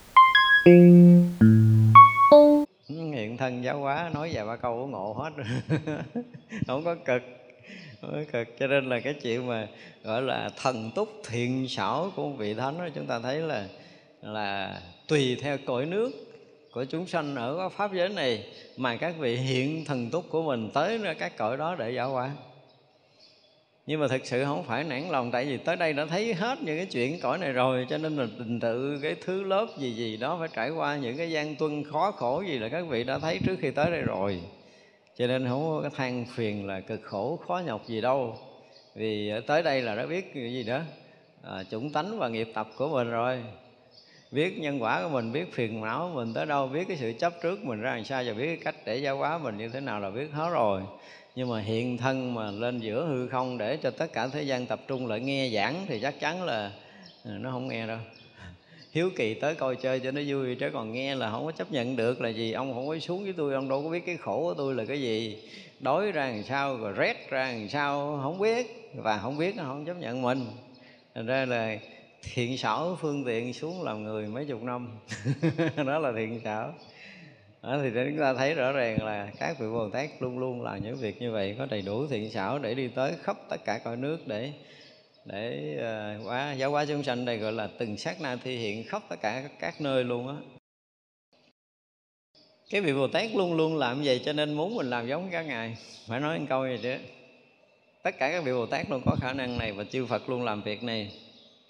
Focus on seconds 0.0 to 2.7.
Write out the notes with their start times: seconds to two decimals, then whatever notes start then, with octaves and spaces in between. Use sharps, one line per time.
0.17 C6
0.35 G#6
0.66 F3
1.41 A2
1.95 C#6
2.32 D4